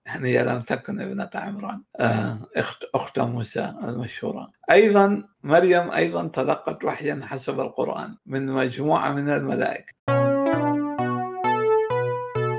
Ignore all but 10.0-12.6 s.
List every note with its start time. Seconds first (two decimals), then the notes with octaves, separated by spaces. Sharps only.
10.08 B2 C#4
10.46 E4
10.53 B2 D4
10.98 B2 F#4
11.44 B2 A4
11.90 B2 B4
12.35 B2 A4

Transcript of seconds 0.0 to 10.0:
يعني هي لم تكن ابنة عمران آه، أخت, أخت موسى المشهورة. أيضا مريم أيضا تلقت وحيا حسب القرآن من مجموعة من الملائكة.